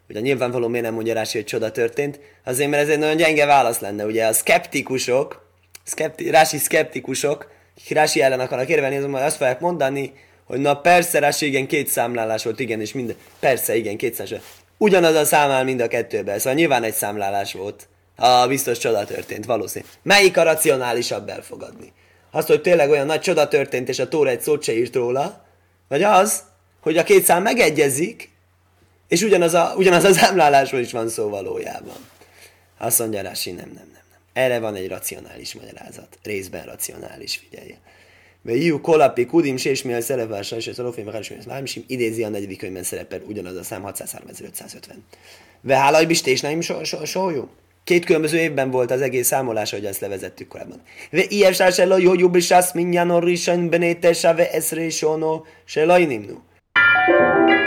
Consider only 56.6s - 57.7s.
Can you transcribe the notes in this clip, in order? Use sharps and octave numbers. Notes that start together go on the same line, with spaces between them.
F6 G#6 A6 B6 D7 F#7
F#5
F4 C5 D5
E2
E4 G4
G#6 B6 D7 F7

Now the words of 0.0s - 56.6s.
Ugye nyilvánvaló miért nem mondja Rási, hogy csoda történt, azért mert ez egy nagyon gyenge válasz lenne. Ugye a szkeptikusok, szkepti, Rási szkeptikusok, Rási ellen akarnak érvelni, azonban azt fogják mondani, hogy na persze, Rási, igen, két számlálás volt, igen, és minden, persze, igen, két számlálás. Ugyanaz a szám áll mind a kettőben, szóval nyilván egy számlálás volt. Ha biztos csoda történt, valószínű. Melyik a racionálisabb elfogadni? Azt, hogy tényleg olyan nagy csoda történt, és a Tóra egy szót se írt róla, vagy az, hogy a két szám megegyezik, és ugyanaz a, ugyanaz az számlálásról is van szó valójában. Azt mondja Rási, nem, nem, nem, nem. Erre van egy racionális magyarázat. Részben racionális, figyelje. Mert Jiu Kolapi Kudim Sésmiel Szerepvása és a Szalofim Hárosim Lámsim idézi a negyedik könyvben szerepel ugyanaz a szám 63550. Ve hálaj bistés so, so, so, jó. Két különböző évben volt az egész számolás, ahogy ezt levezettük korábban. Ve ilyesás elo jó jobb is azt mindjárt risan benétesa ve eszre sono se lajnimnu.